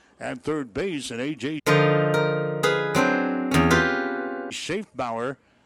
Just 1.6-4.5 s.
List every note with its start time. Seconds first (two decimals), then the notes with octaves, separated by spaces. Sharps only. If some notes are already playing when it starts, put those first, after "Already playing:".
1.66 D3 F3 D#4 F4 A#4
2.14 A#4
2.63 G#4 B4 F5
2.95 F#3 C4 D4 C5
3.51 E2 C#4
3.70 F4 G4 B4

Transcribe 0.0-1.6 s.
at third base. And A.J.